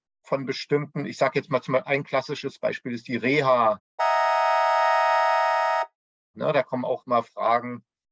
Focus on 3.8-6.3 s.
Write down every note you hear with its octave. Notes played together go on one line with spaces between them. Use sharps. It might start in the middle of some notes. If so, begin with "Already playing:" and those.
D#5 E5 F#5 G#5 A#5